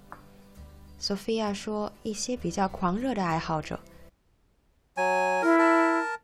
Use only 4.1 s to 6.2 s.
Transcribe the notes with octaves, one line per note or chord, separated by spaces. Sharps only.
F#3 G#5
E4 A#4
A#4 A5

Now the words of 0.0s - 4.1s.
Sophia 说，一些比较狂热的爱好者